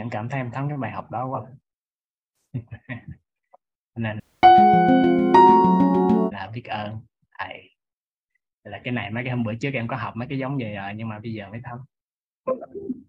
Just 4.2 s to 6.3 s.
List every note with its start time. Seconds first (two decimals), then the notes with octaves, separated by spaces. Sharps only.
4.43 F4 F#5
4.58 G#3
4.73 F3
4.88 C4
5.04 F4
5.19 G#3
5.34 F#4 A#5
5.49 A3
5.64 F#3
5.80 C#4
5.94 F#4
6.09 A3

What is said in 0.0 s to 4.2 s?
em cảm thấy em thắng cái bài học đó quá. Nên